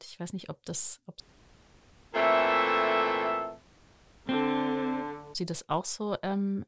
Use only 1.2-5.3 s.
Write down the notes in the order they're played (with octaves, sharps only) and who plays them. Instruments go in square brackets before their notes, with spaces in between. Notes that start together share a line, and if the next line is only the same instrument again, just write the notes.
[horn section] A#2 E3 A3 C4 A4 E5
[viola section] D3 [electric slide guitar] C4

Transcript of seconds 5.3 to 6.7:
sie das auch so ähm,